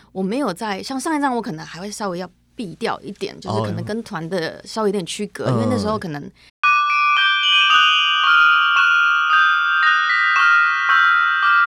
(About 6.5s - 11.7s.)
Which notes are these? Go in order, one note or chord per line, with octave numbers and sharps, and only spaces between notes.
D6 F#6 D#7
D7
D6 G6 G7
F#7
D#7
E7
D#6 F#6 F7
C#6 F6
C#6 F#6 E7
D#6 G6
D#6 F#6 A#6
B6
C#6 F6 E7
C#6 E6 G6
D6 F6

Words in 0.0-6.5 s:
我没有在像上一张，我可能还会稍微要避掉一点，就是可能跟团的稍微有点区隔，因为那时候可能